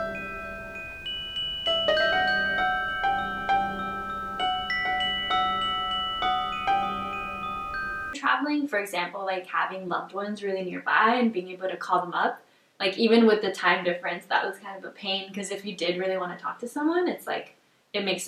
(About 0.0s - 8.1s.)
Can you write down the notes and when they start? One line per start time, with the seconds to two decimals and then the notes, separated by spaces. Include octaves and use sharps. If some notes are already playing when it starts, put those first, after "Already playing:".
Already playing: E5 G6
0.15 D#7
0.44 G6
0.75 D#7
1.06 F#7
1.36 F#7
1.66 E5 F#7
1.88 D#5
1.97 E5 G6
2.12 F#5
2.28 G6
2.58 F#5 E6
2.88 F#7
3.04 G5
3.18 E6
3.49 G5 E6
3.79 E6
4.10 E6
4.40 F#5 F#7
4.70 B6
4.85 F#5
5.00 F#7
5.30 F#5 E6
5.61 F#7
5.91 F#7
6.22 F#5 D#6
6.52 D#7
6.67 G5
6.83 D#6
7.13 D#7
7.43 D#6
7.74 G6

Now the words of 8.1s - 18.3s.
traveling. For example, like having loved ones really nearby and being able to call them up. Like, even with the time difference, that was kind of a pain because if you did really want to talk to someone, it's like it makes